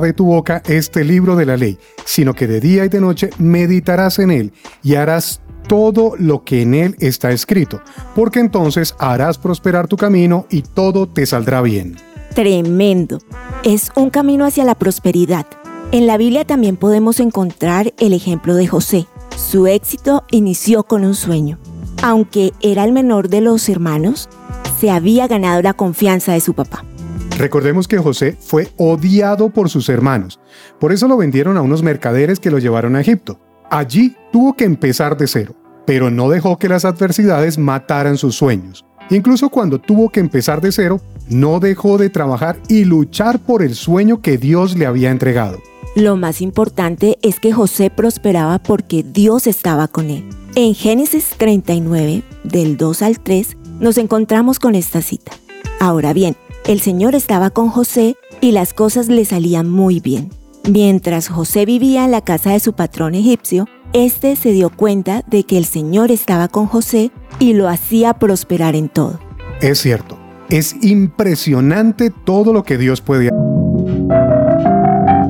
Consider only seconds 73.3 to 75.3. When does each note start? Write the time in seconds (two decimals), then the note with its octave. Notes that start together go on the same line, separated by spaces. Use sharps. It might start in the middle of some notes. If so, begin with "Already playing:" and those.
Already playing: F3 A3 D#5
73.38 C#3
73.56 F2
73.74 F#3
73.92 C#2
74.10 B2 E5
74.29 C#2 D#5
74.47 E3 E5
74.65 G3 F5
74.83 C#3 F#5
74.95 F#5
75.01 F#2
75.07 G5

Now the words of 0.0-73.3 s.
de tu boca este libro de la ley, sino que de día y de noche meditarás en él y harás todo lo que en él está escrito, porque entonces harás prosperar tu camino y todo te saldrá bien. Tremendo. Es un camino hacia la prosperidad. En la Biblia también podemos encontrar el ejemplo de José. Su éxito inició con un sueño. Aunque era el menor de los hermanos, se había ganado la confianza de su papá. Recordemos que José fue odiado por sus hermanos, por eso lo vendieron a unos mercaderes que lo llevaron a Egipto. Allí tuvo que empezar de cero, pero no dejó que las adversidades mataran sus sueños. Incluso cuando tuvo que empezar de cero, no dejó de trabajar y luchar por el sueño que Dios le había entregado. Lo más importante es que José prosperaba porque Dios estaba con él. En Génesis 39, del 2 al 3, nos encontramos con esta cita. Ahora bien, el Señor estaba con José y las cosas le salían muy bien. Mientras José vivía en la casa de su patrón egipcio, Este se dio cuenta de que el Señor estaba con José y lo hacía prosperar en todo. Es cierto, es impresionante todo lo que Dios puede